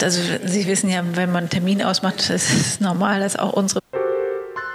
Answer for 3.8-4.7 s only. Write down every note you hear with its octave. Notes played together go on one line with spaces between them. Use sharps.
F#4 G4 A4 A#4 C5
C6 E6 F#6 A6